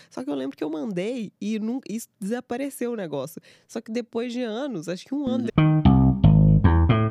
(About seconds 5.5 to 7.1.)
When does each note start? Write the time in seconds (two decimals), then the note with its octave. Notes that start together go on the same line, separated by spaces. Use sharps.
5.58 D#3
5.85 C2
6.24 G#1
6.64 E2
6.89 A2